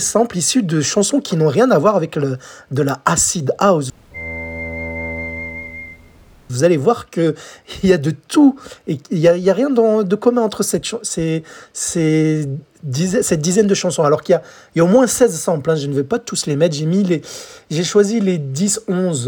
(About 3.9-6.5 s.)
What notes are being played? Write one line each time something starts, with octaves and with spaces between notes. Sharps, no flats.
E2 C7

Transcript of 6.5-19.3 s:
Vous allez voir qu'il y a de tout et il n'y a, rien de commun entre cette, ces, ces cette dizaine de chansons. Alors qu'il y, y a, au moins 16 samples, hein. je ne vais pas tous les mettre. J'ai mis les, j'ai choisi les 10, 11,